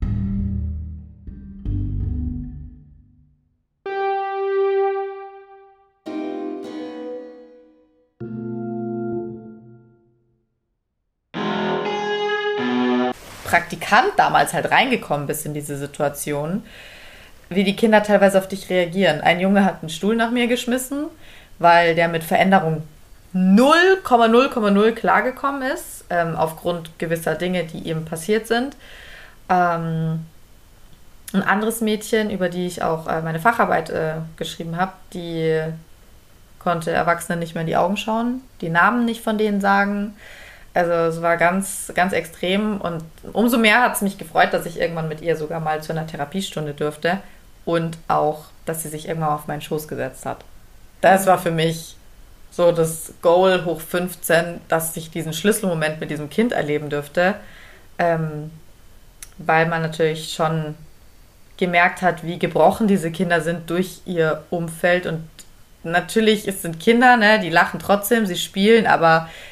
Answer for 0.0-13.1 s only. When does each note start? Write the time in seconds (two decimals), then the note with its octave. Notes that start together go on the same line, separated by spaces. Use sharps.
0.02 A2 G3
0.39 D#2
1.27 G3
1.65 G1
2.00 D2 B3
3.86 G4
6.06 A3 B3 C4 D#4 F4 G4
6.63 A#3 B3 C#4 D#4
8.21 B2 A3 F4
11.35 E2 G#3
11.86 G#4
12.59 B2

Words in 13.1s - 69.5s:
Praktikant damals halt reingekommen bist in diese Situation, wie die Kinder teilweise auf dich reagieren. Ein Junge hat einen Stuhl nach mir geschmissen, weil der mit Veränderung 0,0,0 klargekommen ist, ähm, aufgrund gewisser Dinge, die ihm passiert sind. Ähm, ein anderes Mädchen, über die ich auch äh, meine Facharbeit äh, geschrieben habe, die konnte Erwachsenen nicht mehr in die Augen schauen, die Namen nicht von denen sagen. Also es war ganz, ganz extrem und umso mehr hat es mich gefreut, dass ich irgendwann mit ihr sogar mal zu einer Therapiestunde durfte und auch, dass sie sich irgendwann auf meinen Schoß gesetzt hat. Das war für mich so das Goal hoch 15, dass ich diesen Schlüsselmoment mit diesem Kind erleben dürfte, ähm, weil man natürlich schon gemerkt hat, wie gebrochen diese Kinder sind durch ihr Umfeld und natürlich es sind Kinder, ne, die lachen trotzdem, sie spielen, aber